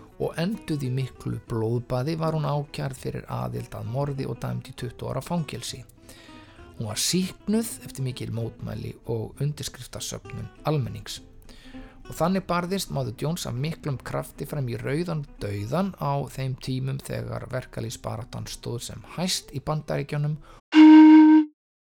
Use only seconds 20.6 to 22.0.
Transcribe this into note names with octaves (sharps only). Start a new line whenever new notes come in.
D#4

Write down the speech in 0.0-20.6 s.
og enduð í miklu blóðbaði var hún ákjærð fyrir aðild að morði og dæmt í 20 ára fangelsi. Hún var síknuð eftir mikil mótmæli og undirskriftasöfnun almennings. Og þannig barðist Máður Jones af miklum krafti fram í rauðan dauðan á þeim tímum þegar verkalýsbaratan stóð sem hæst í bandaríkjónum